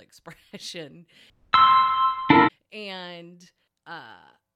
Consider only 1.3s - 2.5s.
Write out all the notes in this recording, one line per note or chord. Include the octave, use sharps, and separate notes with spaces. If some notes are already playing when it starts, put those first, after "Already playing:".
C6 E6
D4 E4 F4 A4 A#4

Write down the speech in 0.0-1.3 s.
expression.